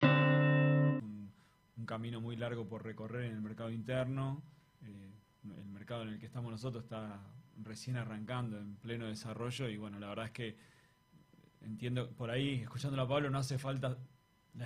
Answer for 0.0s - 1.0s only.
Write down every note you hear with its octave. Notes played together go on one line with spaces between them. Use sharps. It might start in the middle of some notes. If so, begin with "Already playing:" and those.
D3 C4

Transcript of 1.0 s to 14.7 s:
un, camino muy largo por recorrer en el mercado interno. Eh, el mercado en el que estamos nosotros está recién arrancando, en pleno desarrollo, y bueno, la verdad es que entiendo, por ahí, escuchándolo a Pablo, no hace falta la